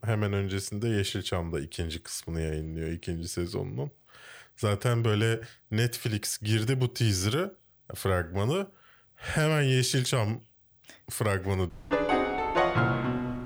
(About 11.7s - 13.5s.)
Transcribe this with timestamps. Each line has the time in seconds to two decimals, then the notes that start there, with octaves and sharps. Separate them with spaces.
11.91 D4 G#4 B4 D5
12.09 C4 D#4 F#4 G#4 F#5
12.38 A4
12.55 F4 B4 C#5 D#5 F#5 C#6
12.75 C2 A#2 F6
13.04 B2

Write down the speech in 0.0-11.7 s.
hemen öncesinde Yeşilçam'da ikinci kısmını yayınlıyor ikinci sezonunun. Zaten böyle Netflix girdi bu teaser'ı, fragmanı. Hemen Yeşilçam fragmanı